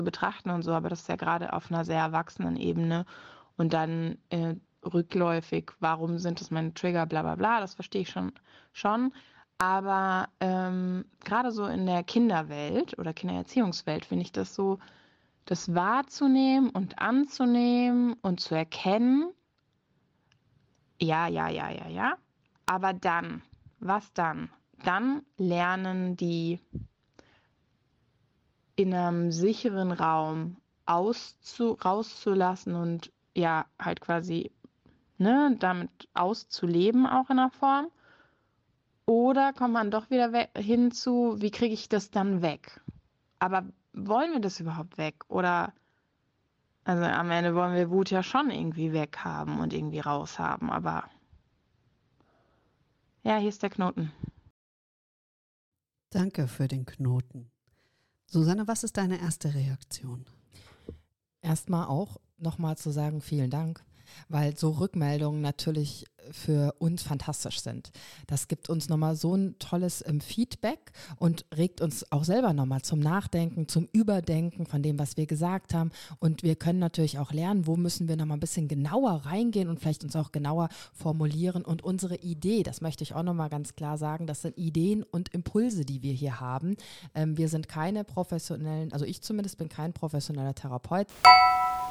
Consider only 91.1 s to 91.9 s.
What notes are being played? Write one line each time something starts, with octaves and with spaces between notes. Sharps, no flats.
F#5 B5 E6